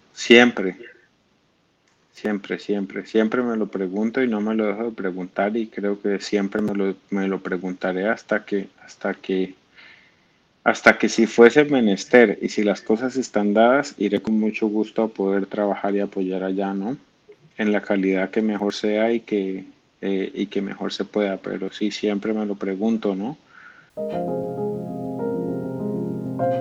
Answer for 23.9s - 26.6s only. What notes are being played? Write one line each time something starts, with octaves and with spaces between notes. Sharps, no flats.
G#3 A#4 D#5
F3 C5 F5
C3 G#4 C5
C3 G#4
G#3 G#4
F3
C3
C3
G#3 A#4
F3
C3
C3
G#3
F3
C3
C3
A#2 C5 F5